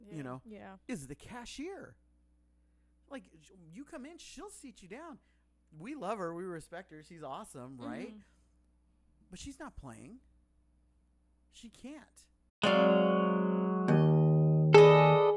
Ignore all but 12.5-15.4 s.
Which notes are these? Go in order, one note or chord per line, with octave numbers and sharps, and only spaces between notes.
F#3 G#3 C4 D5 F5
D#2 D#5
D4 G#4 A4 B4 D#5